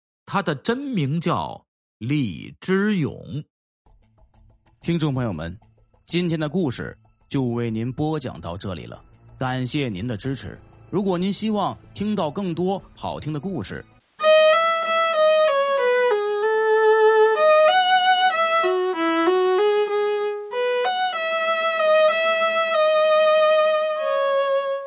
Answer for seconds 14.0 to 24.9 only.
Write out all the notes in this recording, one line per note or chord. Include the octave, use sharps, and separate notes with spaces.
D#5
E5
E5
D#5
C#5
B4
G#4
A4
D#5
F#5
E5
F#4
E4
F#4
G#4
G#4
B4
F#5
E5
D#5
E5
D#5
C#5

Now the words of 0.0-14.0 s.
他的真名叫李之勇。听众朋友们，今天的故事就为您播讲到这里了，感谢您的支持。如果您希望听到更多好听的故事，